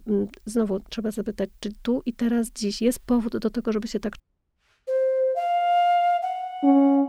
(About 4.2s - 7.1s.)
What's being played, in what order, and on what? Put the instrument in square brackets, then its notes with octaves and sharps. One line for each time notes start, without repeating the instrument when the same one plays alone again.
[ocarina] C5
F5
F#5
[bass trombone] C#4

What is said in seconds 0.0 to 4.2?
znowu trzeba zapytać, czy tu i teraz, dziś jest powód do tego, żeby się tak